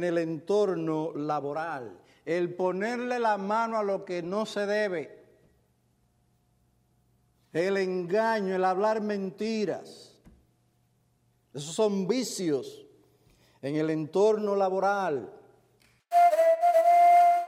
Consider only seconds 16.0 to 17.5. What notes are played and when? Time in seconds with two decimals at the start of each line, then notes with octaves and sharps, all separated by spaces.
16.13 F5
16.31 D#5
16.37 E5
16.61 F5
16.73 E5
16.84 F5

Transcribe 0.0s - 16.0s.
el entorno laboral. El ponerle la mano a lo que no se debe. El engaño, el hablar mentiras. Esos son vicios en el entorno laboral